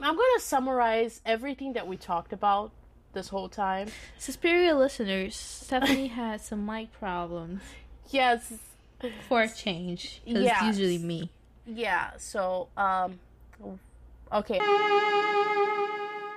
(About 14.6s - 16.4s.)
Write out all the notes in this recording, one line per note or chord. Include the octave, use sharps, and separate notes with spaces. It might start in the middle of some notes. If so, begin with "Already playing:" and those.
Already playing: G#4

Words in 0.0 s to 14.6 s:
I'm gonna summarize everything that we talked about this whole time. Suspiria listeners, Stephanie has some mic problems Yes, for a change. it's usually me. yeah. So um, okay.